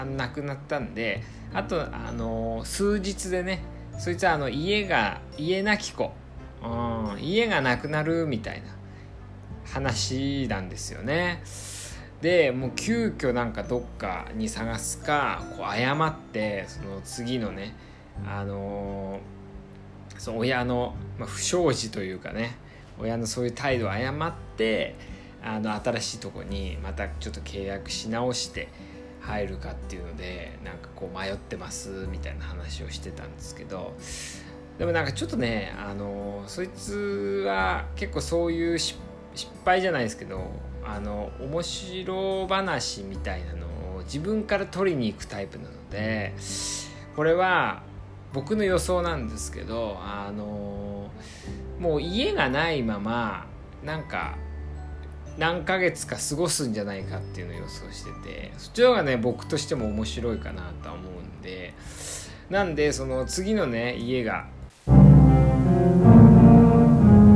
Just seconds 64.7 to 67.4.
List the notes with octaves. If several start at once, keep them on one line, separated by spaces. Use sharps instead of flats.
C2 D3 E3 C4
C3 C4
F3 F#3
A#1 A2 D3 F#3 A3 A#3
E2 D3 A#3
F#1 B1 F2 A2 F3 G#3